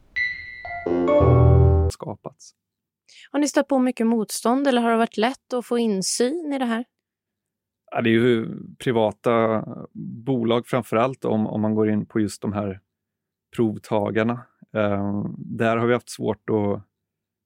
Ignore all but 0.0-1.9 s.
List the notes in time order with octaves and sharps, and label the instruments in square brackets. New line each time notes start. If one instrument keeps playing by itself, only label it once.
[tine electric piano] B6 C7
F5
[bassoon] F2
[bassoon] D4 [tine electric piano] C#6
[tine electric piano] E2 B2 [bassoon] G2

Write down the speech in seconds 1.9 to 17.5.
skapats. Har ni stött på mycket motstånd eller har det varit lätt att få insyn i det här? Ja, det är ju privata bolag framför allt om, om man går in på just de här provtagarna. Eh, där har vi haft svårt att,